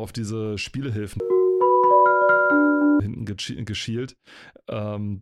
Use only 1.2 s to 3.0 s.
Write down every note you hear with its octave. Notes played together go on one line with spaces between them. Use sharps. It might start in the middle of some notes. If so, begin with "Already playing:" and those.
Already playing: F#4 A#4
F#4
B4 B5
B5
D5
F6
D5
F6
D4 F6
D4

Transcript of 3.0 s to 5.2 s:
hinten geschi- geschielt, ähm,